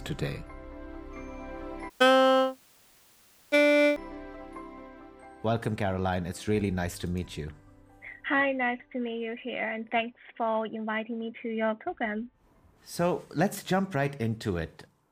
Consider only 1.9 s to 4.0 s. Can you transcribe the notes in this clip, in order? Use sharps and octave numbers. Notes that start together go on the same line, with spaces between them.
C4
D4